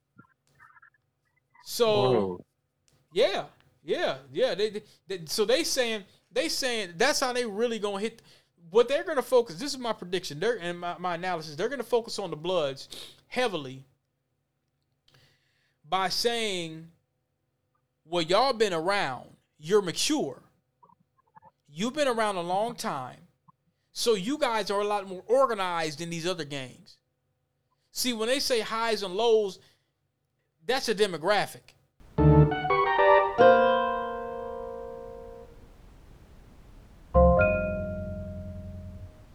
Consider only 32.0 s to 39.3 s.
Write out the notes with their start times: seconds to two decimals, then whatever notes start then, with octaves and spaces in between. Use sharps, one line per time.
32.18 D2 D#3 A4
32.51 F#5
32.70 G4 B4 C#6
32.86 G5 A#5
32.98 G4 B4 D5 A5 A#5
33.38 A#3 B4 C5
37.14 C#2 C3 F3 C5 F5 C6
37.37 F1 G2 D#5 F6 D#7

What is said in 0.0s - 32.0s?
So, Whoa. Yeah, yeah, yeah. They, they, they, so they saying they saying that's how they really gonna hit. What they're gonna focus. This is my prediction. They're and my, my analysis. They're gonna focus on the Bloods heavily by saying, "Well, y'all been around. You're mature. You've been around a long time." So you guys are a lot more organized than these other gangs. See, when they say highs and lows, that's a demographic.